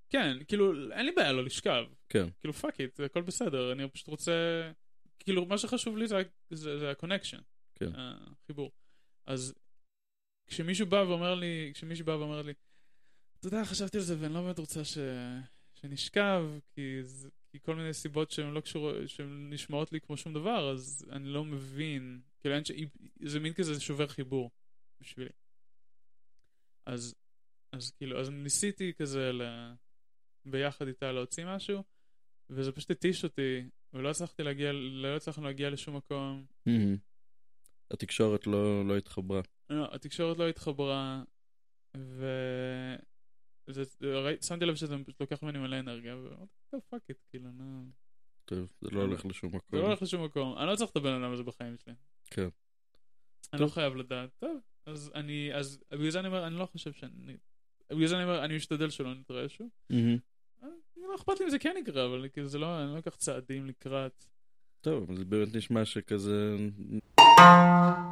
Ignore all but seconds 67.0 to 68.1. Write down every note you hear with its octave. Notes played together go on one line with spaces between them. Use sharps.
A#5
F3